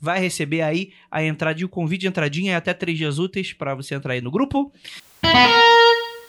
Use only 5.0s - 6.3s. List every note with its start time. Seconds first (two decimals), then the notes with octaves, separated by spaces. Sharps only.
5.24 E4
5.34 B3
5.45 A#4